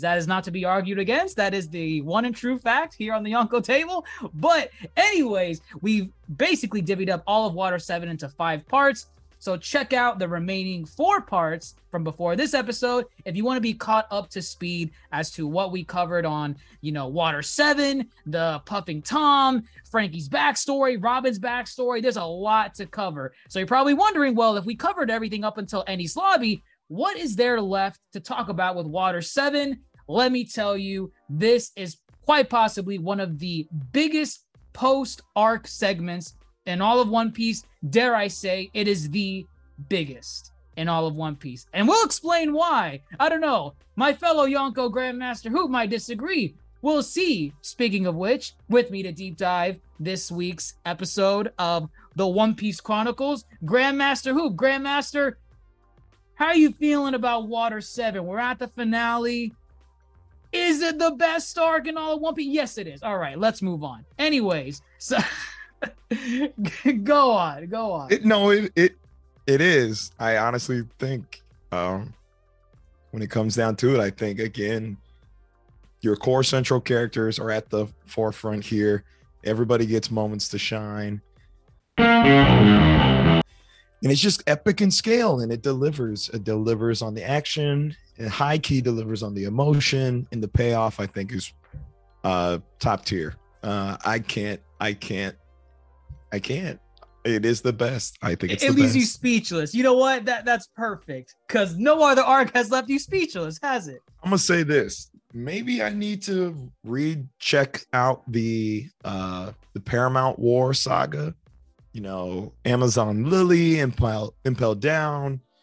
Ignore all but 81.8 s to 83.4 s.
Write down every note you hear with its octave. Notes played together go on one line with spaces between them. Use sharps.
A#3
C#3
B1
G#2
D#2
C2
E2